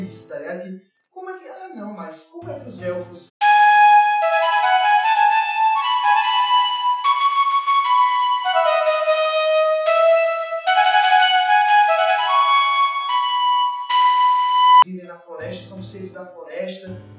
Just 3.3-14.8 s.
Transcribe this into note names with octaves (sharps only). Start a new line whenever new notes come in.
G#5
E5
G#5
B5
G#5
F#5
G#5
A5
G#5
A5
C#6
B5
G#5
A5
B5
C#6
C#6
C#6
C#6
C#6
B5
F#5
E5
D#5
D#5
D#5
E5
F#5
G#5
F#5
G#5
F#5
G#5
F#5
G#5
G#5
E5
F#5
G#5
B5
C#6
B5
B5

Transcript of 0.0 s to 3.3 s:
nisso, tá ligado? Como é que, ah não, mas como é que os elfos